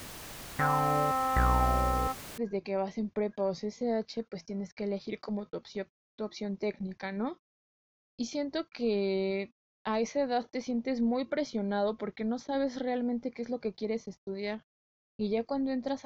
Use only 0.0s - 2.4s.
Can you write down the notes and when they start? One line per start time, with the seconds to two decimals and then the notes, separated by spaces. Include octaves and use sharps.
0.59 D3 C4
1.36 B1